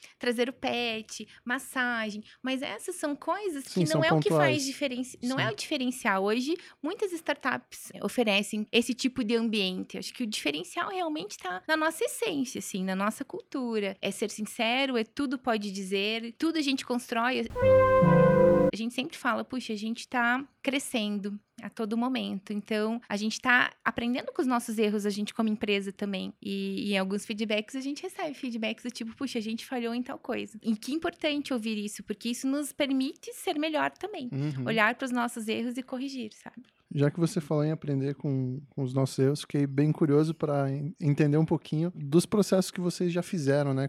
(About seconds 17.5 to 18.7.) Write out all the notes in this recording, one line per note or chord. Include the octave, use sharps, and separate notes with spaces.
B4
G2 C5
D3 F3 B4
C5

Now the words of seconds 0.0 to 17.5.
trazer o pet, massagem, mas essas são coisas Sim, que não é o que pontuais. faz diferença, não é o diferencial. Hoje, muitas startups oferecem esse tipo de ambiente. Acho que o diferencial realmente está na nossa essência, assim, na nossa cultura. É ser sincero, é tudo pode dizer, tudo a gente constrói.